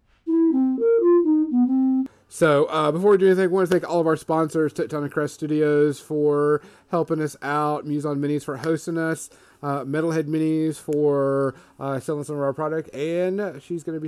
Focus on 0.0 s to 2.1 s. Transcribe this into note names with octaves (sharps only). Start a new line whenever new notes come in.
E4
C4
A#4
F4
D#4
B3
C4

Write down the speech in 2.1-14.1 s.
So uh, before we do anything, I want to thank all of our sponsors, Tectonic Craft Studios for helping us out, Muson Minis for hosting us, uh, Metalhead Minis for uh, selling some of our product, and she's going to be